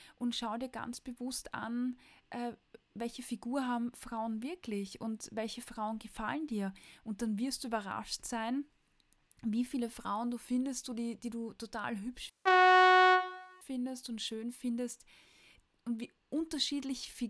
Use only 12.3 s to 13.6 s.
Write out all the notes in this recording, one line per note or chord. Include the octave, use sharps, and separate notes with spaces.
F#4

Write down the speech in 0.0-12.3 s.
und schau dir ganz bewusst an, äh, welche Figur haben Frauen wirklich und welche Frauen gefallen dir. Und dann wirst du überrascht sein, wie viele Frauen du findest, du, die, die du total hübsch